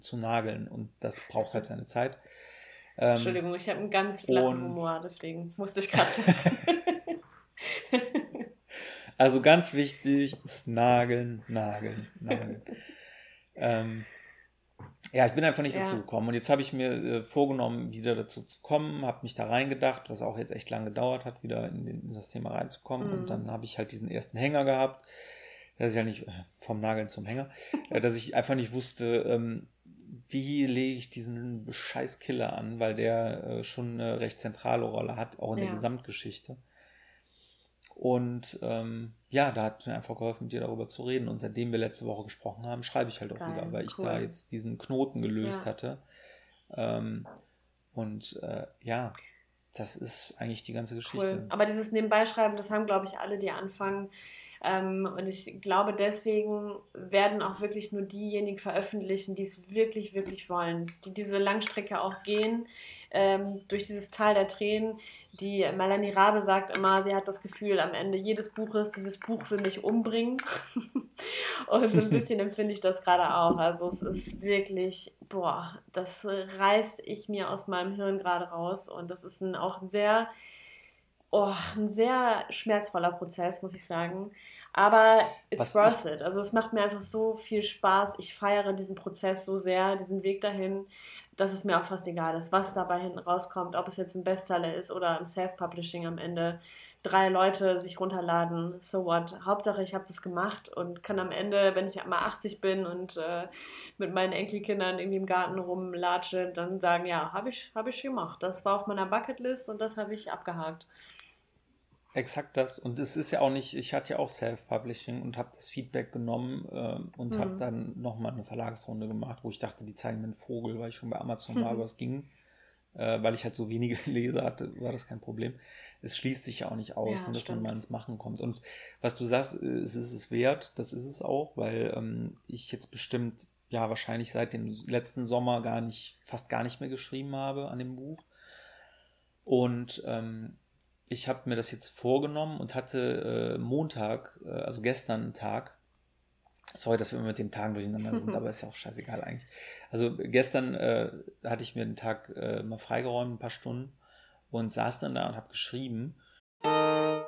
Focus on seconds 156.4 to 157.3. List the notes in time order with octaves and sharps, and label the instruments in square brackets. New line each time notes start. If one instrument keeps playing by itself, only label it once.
[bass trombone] D#3 [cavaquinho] A4 [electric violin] A#4 D#5